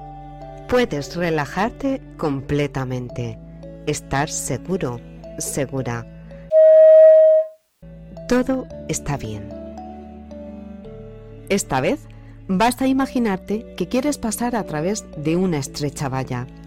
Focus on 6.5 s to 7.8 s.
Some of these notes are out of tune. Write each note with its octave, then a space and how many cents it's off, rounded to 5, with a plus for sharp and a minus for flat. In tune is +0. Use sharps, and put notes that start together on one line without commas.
D#5 +25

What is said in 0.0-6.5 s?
Puedes relajarte completamente. Estar seguro, segura.